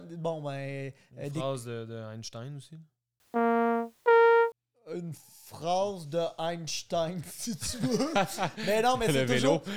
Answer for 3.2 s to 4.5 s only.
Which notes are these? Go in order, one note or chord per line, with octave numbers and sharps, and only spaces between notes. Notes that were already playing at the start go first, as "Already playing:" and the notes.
A#3
A#4